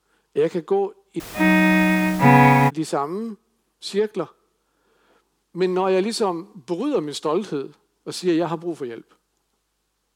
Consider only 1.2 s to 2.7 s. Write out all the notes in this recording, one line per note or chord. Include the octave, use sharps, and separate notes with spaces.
F#3 D#4
C#3 B3